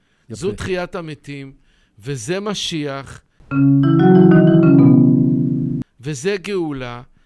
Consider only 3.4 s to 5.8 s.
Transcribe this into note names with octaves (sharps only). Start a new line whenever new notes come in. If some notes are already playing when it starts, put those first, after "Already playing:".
C#3 C#4
E3 E4
F#3 F#4
E3 E4
D#3 D#4
E3 E4
C#3 C#4
B2 B3